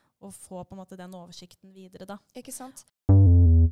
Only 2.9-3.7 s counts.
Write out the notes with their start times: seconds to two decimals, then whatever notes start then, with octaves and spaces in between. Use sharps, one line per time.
3.09 G2
3.26 F2
3.46 E2